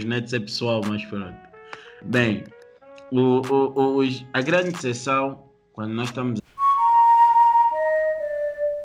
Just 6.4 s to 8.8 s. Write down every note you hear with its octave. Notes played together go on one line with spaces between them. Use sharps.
C#6
A#5
D#5
D5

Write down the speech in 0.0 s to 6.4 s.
Nets é pessoal, mas pronto. Bem, o, o- os- a grande exceção, quando nós estamos